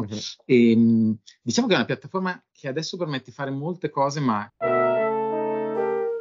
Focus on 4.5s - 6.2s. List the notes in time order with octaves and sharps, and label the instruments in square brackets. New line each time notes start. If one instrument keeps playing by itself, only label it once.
[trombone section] D2 B2 A#4 [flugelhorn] E5
[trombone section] C#3 A3 A4
[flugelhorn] D#4
[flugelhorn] G4 [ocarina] A#4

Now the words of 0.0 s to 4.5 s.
Mhm. E, mh, diciamo che è una piattaforma che adesso permette di fare molte cose, ma